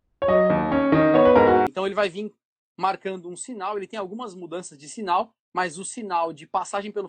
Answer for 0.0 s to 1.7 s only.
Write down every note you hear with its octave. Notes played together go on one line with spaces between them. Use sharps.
C#5
F#3 D#5
D#2
C#4
D#3 D#5
B3 C#5
B4
G#2 A#4
F#4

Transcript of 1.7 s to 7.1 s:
Então ele vai vir marcando um sinal, ele tem algumas mudanças de sinal, mas o sinal de passagem pelo